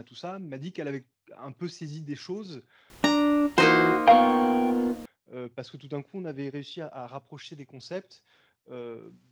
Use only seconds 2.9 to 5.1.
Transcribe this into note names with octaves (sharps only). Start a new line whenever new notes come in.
D4 A#5
E3 A#3 D#4 F4 F#4 C5
B3 F4 A#4 F5 G5 C#6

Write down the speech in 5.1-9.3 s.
euh, parce que tout d'un coup on avait réussi à, rapprocher des concepts. euh,